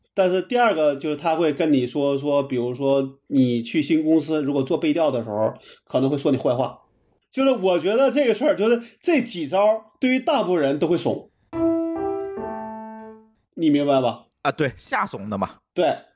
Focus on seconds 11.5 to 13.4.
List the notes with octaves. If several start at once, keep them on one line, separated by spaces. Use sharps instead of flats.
E4
G4
A3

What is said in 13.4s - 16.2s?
你明白吧？啊，对，吓怂的嘛。对，